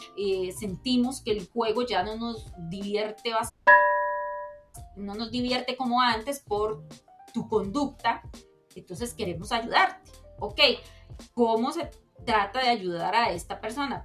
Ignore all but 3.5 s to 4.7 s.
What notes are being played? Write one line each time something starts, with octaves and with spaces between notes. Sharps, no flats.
D5 B5 G#6 A#6